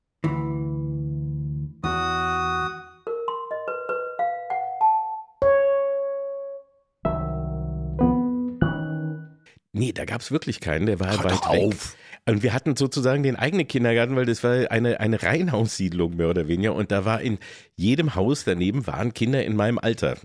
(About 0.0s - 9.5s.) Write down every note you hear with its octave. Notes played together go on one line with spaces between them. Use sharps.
D2 E3
E2 F#4 D#6
A#4
C6
D#5
B4
B4
F5
F#5
A5
C#5
C2 D#3 F#3 E5
F2 B3 B4
D#3 E3 C#4 F#6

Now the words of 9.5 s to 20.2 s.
Nee, da gab es wirklich keinen, der war Ach, weit weg. Auf. Und wir hatten sozusagen den eigenen Kindergarten, weil das war eine, eine Reihenhaussiedlung mehr oder weniger. Und da war in jedem Haus daneben waren Kinder in meinem Alter.